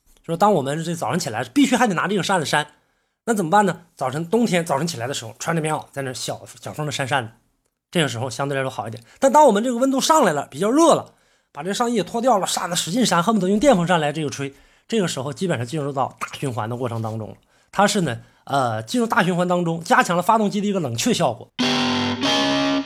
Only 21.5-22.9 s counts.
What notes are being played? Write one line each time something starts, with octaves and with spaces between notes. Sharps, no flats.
B3 G4
C#4 D#5 G#5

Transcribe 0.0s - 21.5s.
说当我们这早上起来必须还得拿这个扇子扇，那怎么办呢？早晨冬天早晨起来的时候穿着棉袄在那小小风的扇扇子，这个时候相对来说好一点。但当我们这个温度上来了，比较热了，把这上衣也脱掉了，扇子使劲扇，恨不得用电风扇来这个吹，这个时候基本上进入到大循环的过程当中了。它是呢。呃，进入大循环当中，加强了发动机的一个冷却效果。